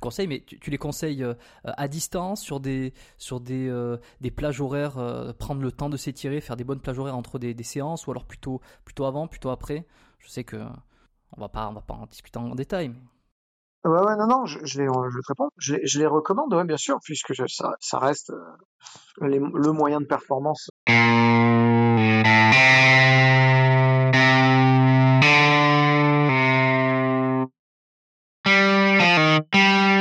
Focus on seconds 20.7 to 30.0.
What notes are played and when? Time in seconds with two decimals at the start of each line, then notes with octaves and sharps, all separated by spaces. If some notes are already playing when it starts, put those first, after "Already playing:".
20.89 A#2
21.97 A2
22.25 A2
22.52 C3
24.14 C3
25.22 D3
26.29 C3
28.46 G3
29.00 F3
29.17 D#3
29.54 G3